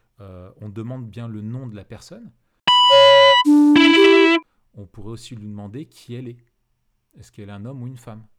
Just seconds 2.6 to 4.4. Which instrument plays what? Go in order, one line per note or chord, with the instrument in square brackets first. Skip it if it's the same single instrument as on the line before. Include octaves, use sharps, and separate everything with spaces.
[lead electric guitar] B5
[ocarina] C#5
D4
[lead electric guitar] E4
[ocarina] G4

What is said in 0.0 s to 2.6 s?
euh, on demande bien le nom de la personne,